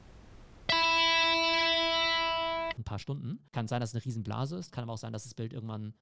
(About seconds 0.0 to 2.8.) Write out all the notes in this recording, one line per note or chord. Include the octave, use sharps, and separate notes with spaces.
E5 B5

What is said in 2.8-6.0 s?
ein paar Stunden. Kann sein, dass es eine Riesenblase ist, kann aber auch sein, dass das Bild irgendwann